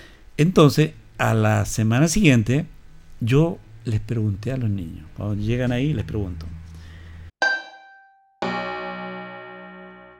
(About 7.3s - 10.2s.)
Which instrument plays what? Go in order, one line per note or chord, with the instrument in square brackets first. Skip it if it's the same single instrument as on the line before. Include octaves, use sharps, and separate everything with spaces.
[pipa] G5
[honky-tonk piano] B1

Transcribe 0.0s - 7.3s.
Entonces, a la semana siguiente, yo les pregunté a los niños, cuando llegan ahí, les pregunto,